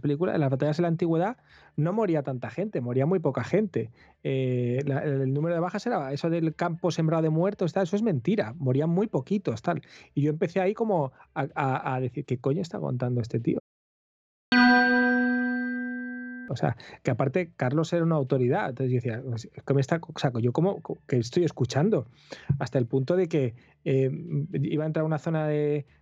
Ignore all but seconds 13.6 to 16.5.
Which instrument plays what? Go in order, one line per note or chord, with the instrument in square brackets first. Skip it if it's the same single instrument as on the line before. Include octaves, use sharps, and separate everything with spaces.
[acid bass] B3 [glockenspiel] G6 B6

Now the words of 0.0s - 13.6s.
películas, en las batallas de la antigüedad no moría tanta gente, moría muy poca gente. Eh, el número de bajas era eso del campo sembrado de muertos, tal, eso es mentira, morían muy poquitos, tal. Y yo empecé ahí como a, decir, ¿qué coño está contando este tío?